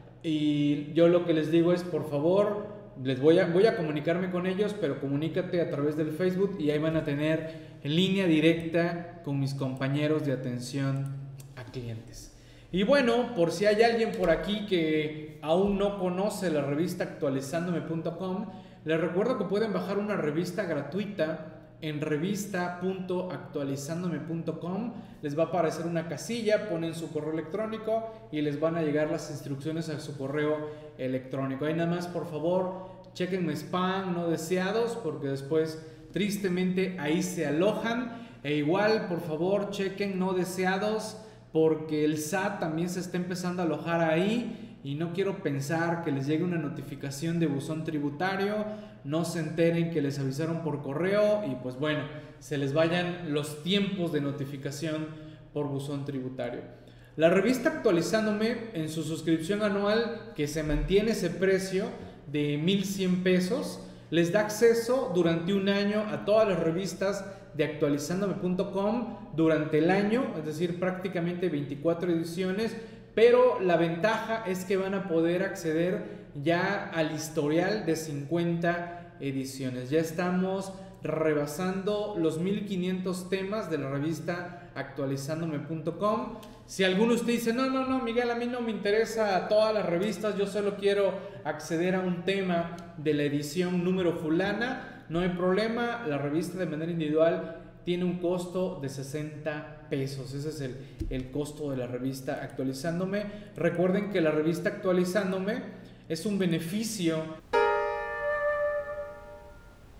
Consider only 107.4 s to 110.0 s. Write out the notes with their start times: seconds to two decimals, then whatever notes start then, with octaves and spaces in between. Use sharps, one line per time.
107.53 G#4 A#4 D5